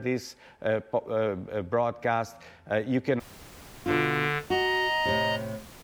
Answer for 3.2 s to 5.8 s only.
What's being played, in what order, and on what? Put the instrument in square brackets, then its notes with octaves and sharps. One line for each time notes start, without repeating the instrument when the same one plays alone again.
[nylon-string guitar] B2 D4 F4 [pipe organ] D3
[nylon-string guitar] F#4 [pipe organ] D#5 A#5
[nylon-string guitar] A2 C3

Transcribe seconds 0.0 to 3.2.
this uh, po- uh, uh broadcast. Uh, you can